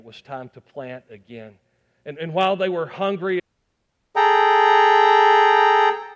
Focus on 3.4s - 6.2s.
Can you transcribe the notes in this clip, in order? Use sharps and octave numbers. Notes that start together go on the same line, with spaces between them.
G#4 A4 G5 A#5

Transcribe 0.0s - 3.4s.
it was time to plant again. And, and while they were hungry